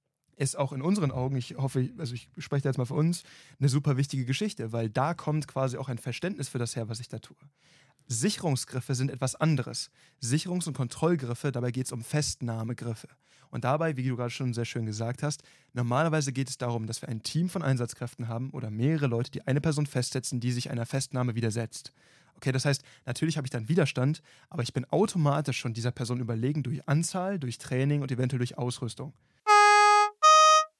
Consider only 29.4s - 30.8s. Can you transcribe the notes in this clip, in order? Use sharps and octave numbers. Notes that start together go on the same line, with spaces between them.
G#4
D#5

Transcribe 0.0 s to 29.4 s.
Ist auch in unseren Augen, ich hoffe, also ich spreche jetzt mal für uns, eine super wichtige Geschichte, weil da kommt quasi auch ein Verständnis für das her, was ich da tue. Sicherungsgriffe sind etwas anderes. Sicherungs- und Kontrollgriffe, dabei geht es um Festnahmegriffe. Und dabei, wie du gerade schon sehr schön gesagt hast, normalerweise geht es darum, dass wir ein Team von Einsatzkräften haben oder mehrere Leute, die eine Person festsetzen, die sich einer Festnahme widersetzt. Okay, das heißt, natürlich habe ich dann Widerstand, aber ich bin automatisch schon dieser Person überlegen durch Anzahl, durch Training und eventuell durch Ausrüstung.